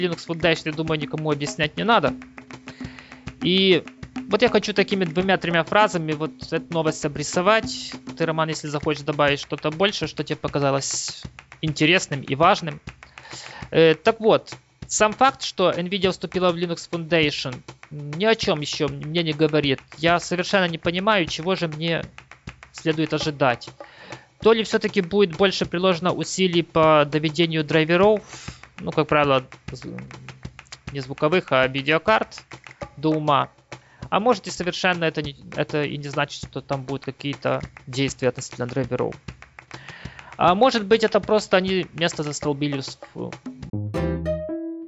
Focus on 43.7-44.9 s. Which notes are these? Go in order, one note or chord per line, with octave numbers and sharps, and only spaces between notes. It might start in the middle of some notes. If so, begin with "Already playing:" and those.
G#2
D#2 E3 G3 C4 F4
D#5
E4